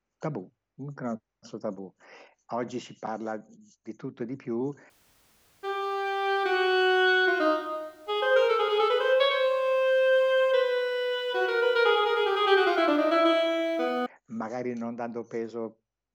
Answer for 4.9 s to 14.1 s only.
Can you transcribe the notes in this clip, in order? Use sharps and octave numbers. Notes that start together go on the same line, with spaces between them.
G4
F#4
F4
D#4
G#4
C5
A#4
A4
G#4
G#4
A4
B4
C5
C#5
C5
B4
F#4
A#4
B4
A#4
G#4
G#4
A#4
G#4
G4
G#4
G4
F#4
F4
E4
D4
D#4
E4
E4
B3